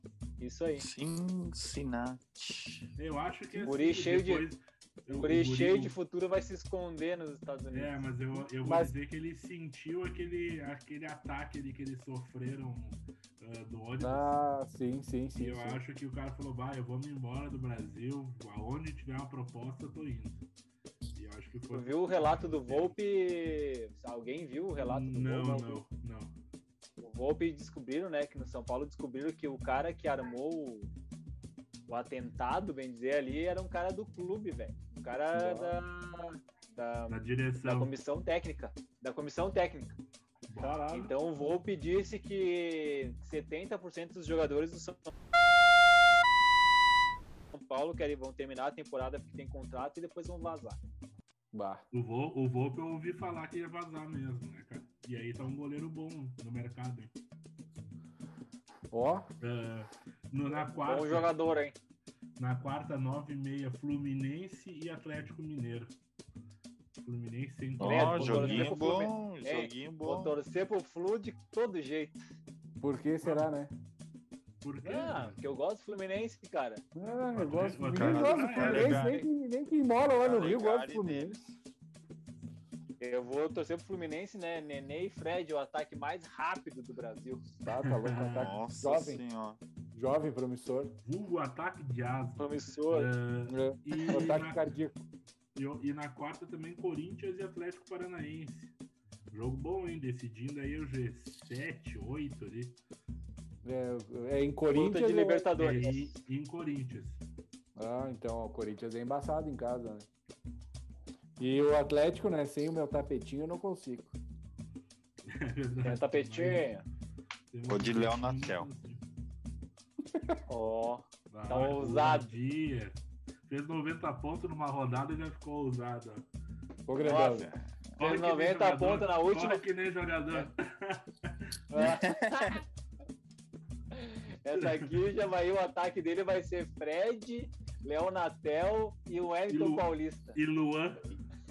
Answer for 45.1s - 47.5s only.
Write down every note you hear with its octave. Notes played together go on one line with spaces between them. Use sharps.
F5
B5